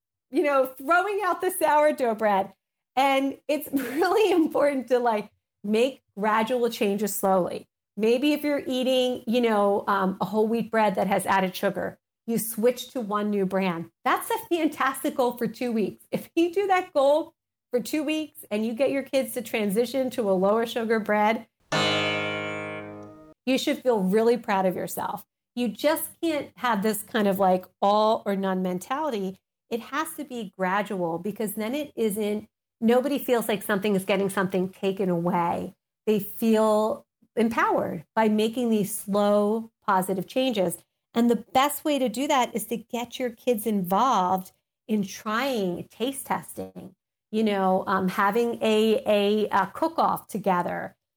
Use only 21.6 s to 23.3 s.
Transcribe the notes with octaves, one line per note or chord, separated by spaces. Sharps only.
G#2 D#3 D4